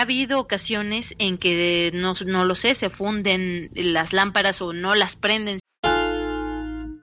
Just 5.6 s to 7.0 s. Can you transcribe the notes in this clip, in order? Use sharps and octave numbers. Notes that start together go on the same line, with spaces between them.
A1 D#4 F4 A4 F5 G#5 F#6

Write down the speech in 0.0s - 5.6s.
ha habido ocasiones en que no, no lo sé, se funden las lámparas o no las prenden